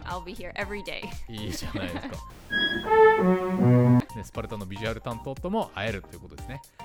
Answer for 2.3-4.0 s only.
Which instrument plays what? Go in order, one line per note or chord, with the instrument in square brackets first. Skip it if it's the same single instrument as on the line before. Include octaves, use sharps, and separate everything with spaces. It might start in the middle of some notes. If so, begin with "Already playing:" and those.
[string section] G#6
A4
F#3
B2